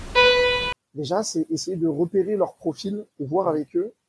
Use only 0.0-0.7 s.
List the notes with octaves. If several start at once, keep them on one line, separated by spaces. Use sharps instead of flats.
B4